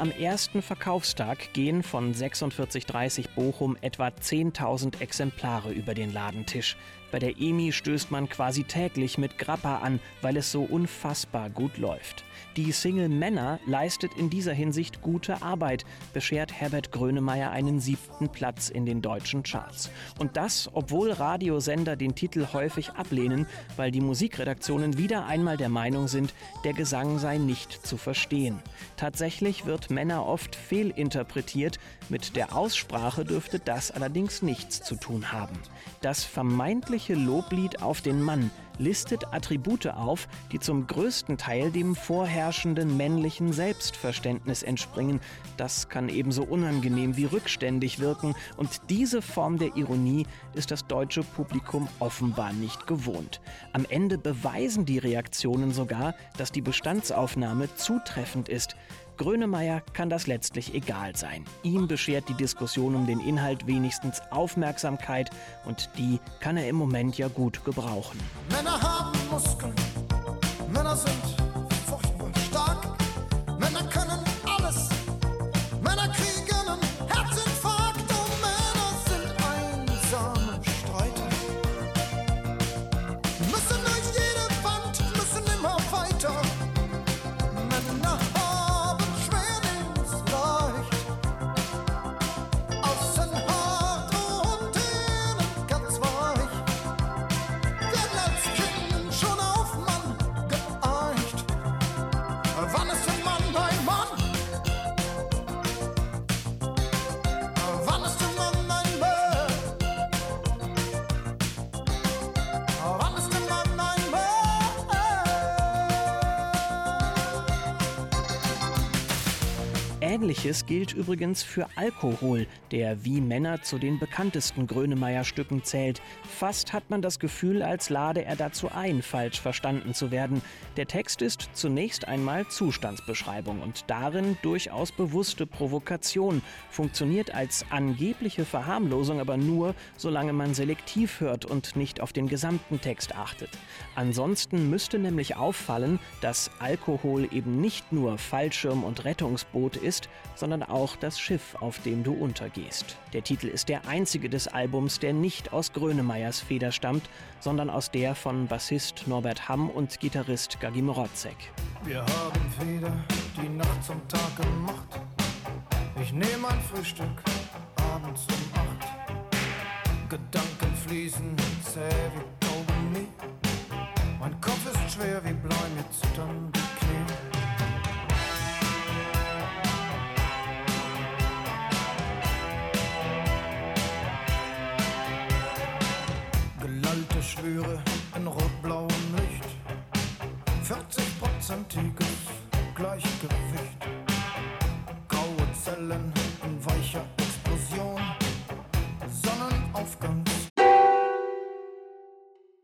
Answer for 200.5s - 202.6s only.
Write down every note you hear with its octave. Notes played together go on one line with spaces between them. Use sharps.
F#4 G4 B4 G5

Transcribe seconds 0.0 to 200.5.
am ersten Verkaufstag gehen von 4630 Bochum etwa 10.000 Exemplare über den Ladentisch. Bei der EMI stößt man quasi täglich mit Grappa an, weil es so unfassbar gut läuft. Die Single Männer leistet in dieser Hinsicht gute Arbeit, beschert Herbert Grönemeyer einen siebten Platz in den deutschen Charts. Und das, obwohl Radiosender den Titel häufig ablehnen, weil die Musikredaktionen wieder einmal der Meinung sind, der Gesang sei nicht zu verstehen. Tatsächlich wird Männer oft fehlinterpretiert, mit der Aussprache dürfte das allerdings nichts zu tun haben. Das vermeintliche Loblied auf den Mann listet Attribute auf, die zum größten Teil dem vorherrschenden männlichen Selbstverständnis entspringen. Das kann ebenso unangenehm wie rückständig wirken und diese Form der Ironie ist das deutsche Publikum offenbar nicht gewohnt. Am Ende beweisen die Reaktionen sogar, dass die Bestandsaufnahme zutreffend ist. Grönemeyer kann das letztlich egal sein. Ihm beschert die Diskussion um den Inhalt wenigstens Aufmerksamkeit und die kann er im Moment ja gut gebrauchen. Männer haben Muskeln, Männer sind Ähnliches gilt übrigens für Alkohol, der wie Männer zu den bekanntesten Grönemeyer-Stücken zählt. Fast hat man das Gefühl, als lade er dazu ein, falsch verstanden zu werden. Der Text ist zunächst einmal Zustandsbeschreibung und darin durchaus bewusste Provokation, funktioniert als angebliche Verharmlosung aber nur, solange man selektiv hört und nicht auf den gesamten Text achtet. Ansonsten müsste nämlich auffallen, dass Alkohol eben nicht nur Fallschirm und Rettungsboot ist, sondern auch das Schiff, auf dem du untergehst. Der Titel ist der einzige des Albums, der nicht aus Grönemeyers Feder stammt, sondern aus der von Bassist Norbert Hamm und Gitarrist Gagi Mrotzek. Wir haben wieder die Nacht zum Tag gemacht. Ich nehme ein Frühstück abends um acht. Gedanken fließen zäh wie Kaugummi. Mein Kopf ist schwer wie Blei, mir zittern Schwüre in rot-blauem Licht. 40-prozentiges Gleichgewicht. Graue Zellen in weicher Explosion. Sonnenaufgangs-